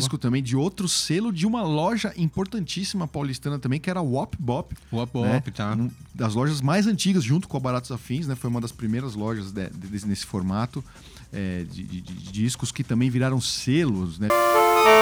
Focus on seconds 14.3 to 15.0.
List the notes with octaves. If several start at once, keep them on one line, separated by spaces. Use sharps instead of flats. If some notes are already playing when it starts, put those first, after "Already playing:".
Already playing: F4 D5 F5
A4
D#6
A3 A#5 D6